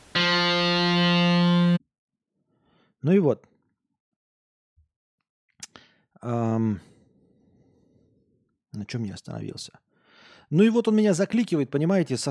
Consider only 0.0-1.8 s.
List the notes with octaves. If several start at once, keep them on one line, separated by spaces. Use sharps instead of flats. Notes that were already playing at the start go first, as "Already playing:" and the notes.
F3